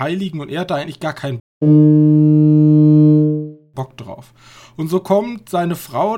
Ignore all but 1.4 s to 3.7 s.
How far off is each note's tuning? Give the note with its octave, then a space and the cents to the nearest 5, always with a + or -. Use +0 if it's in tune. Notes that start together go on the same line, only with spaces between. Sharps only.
D#3 -40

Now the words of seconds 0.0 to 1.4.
Heiligen und er hat da eigentlich gar keinen